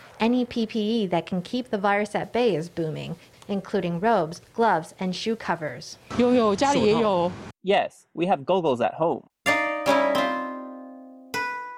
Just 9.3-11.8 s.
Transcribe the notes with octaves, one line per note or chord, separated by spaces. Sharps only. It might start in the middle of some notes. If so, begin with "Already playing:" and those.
D#4 D5 F5
G3 C#4 D#4 E4
C4 F4
B4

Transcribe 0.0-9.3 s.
Any PPE that can keep the virus at bay is booming, including robes, gloves, and shoe covers. Yes, we have goggles at home.